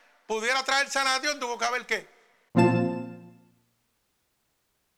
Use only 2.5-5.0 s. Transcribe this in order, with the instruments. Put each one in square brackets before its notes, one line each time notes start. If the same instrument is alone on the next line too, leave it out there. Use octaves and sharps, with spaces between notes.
[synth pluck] A#2 F3 C4 F4 A5 E7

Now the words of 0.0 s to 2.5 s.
pudiera traer sanación tuvo que haber qué?